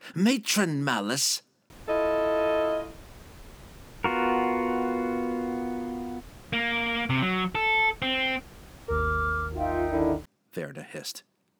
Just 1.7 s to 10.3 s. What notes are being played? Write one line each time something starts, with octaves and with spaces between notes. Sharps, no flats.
E4 F4 A4 D#5
B3 F4 F#4 A#4
A#3
C3
F#3
A4
C4
G#1 D#2 A#4 D6 F6
D#4 F4 E5 G5
D3 D#3 E4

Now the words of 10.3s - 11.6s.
Verna hissed.